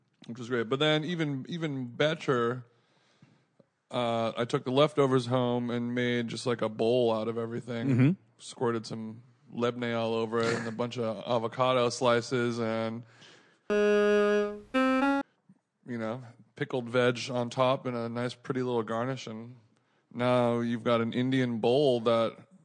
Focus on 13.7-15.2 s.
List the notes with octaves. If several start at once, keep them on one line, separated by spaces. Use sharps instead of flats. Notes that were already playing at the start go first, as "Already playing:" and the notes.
Already playing: G#3
C4
C#4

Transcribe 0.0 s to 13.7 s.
which was great. But then even even better. Uh, I took the leftovers home and made just like a bowl out of everything. Squirted some lebne all over it and a bunch of avocado slices and